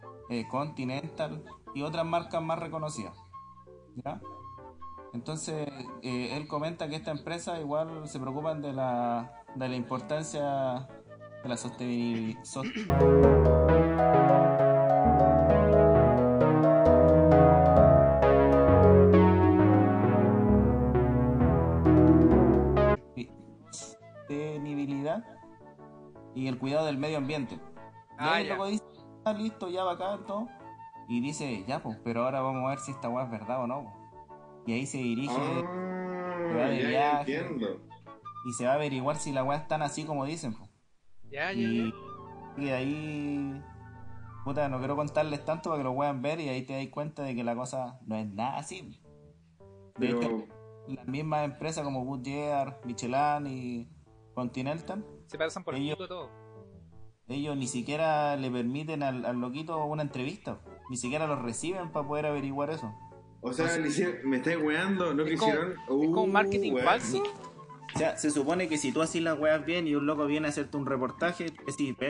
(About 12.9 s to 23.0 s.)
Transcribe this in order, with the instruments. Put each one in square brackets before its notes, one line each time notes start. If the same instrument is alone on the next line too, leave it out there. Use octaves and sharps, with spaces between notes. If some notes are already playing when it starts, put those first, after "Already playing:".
Already playing: [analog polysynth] E2 C#3
[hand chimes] G#4 B4
[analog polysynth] D#2 [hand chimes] A#4 C#5
[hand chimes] B4 D#5
[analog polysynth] E3
[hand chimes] D#5 F#5
[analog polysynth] C#3
[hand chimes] C#5 E5
[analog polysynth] C#3 [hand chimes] C#5 E5
[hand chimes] D#5 F#5
[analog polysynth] D#2
[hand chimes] C#5 E5
C#5
[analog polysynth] G#3 [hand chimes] B4 D#5
[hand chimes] C#5 E5
[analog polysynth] B2
[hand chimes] B4 D#5
[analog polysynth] D#3 [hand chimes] A#4 C#5
[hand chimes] C#5 E5
[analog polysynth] E2 [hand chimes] B4 D#5
[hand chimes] B4 D#5
[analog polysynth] C#3 [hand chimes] D#5 F#5
[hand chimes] D#5
[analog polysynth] C#2 [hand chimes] C#5 E5
[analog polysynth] C#3 [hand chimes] B4 D#5
[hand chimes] B4 D#5
[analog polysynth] F#2
[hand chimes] G#4
[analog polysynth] F#3 [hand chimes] E4
[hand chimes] D#4
[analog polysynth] G#2
[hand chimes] C#4
[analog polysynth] B2
C#2
B2
E2
[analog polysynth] B2 [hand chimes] D#4
[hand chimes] F#4
E4
E4
[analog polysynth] C#2 [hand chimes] F#4
[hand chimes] F#4
[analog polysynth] G#3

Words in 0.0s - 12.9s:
eh, Continental y otras marcas más reconocidas. ¿Ya? Entonces eh, él comenta que esta empresa igual se preocupan de la, de la importancia de la